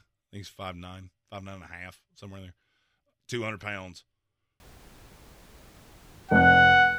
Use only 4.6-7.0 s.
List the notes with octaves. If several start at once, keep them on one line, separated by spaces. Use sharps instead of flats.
F1 F#5 F#6